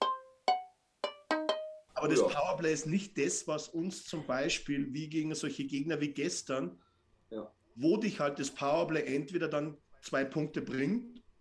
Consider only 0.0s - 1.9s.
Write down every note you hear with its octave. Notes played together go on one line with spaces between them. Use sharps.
C5
F#5
D5
D#4
D#5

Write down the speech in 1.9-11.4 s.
Aber das Powerplay ist nicht das, was uns zum Beispiel wie gegen solche Gegner wie gestern, ja. wo dich halt das Powerplay entweder dann zwei Punkte bringt